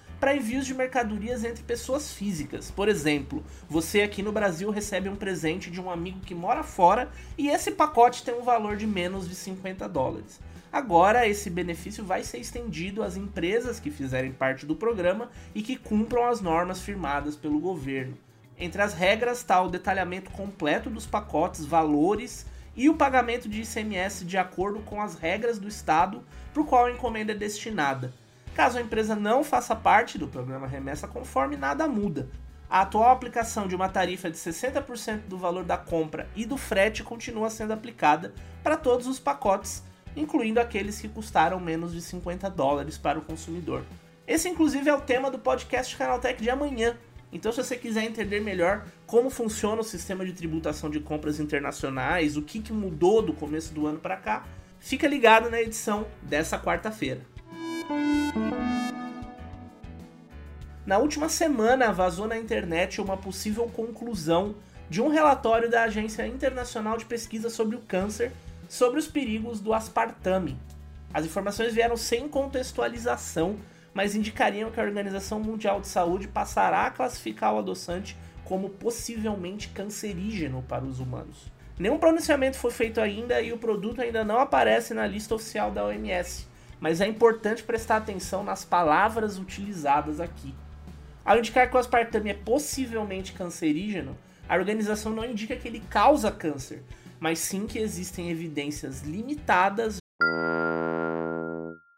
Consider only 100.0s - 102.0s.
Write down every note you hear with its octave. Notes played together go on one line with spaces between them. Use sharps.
E2 F6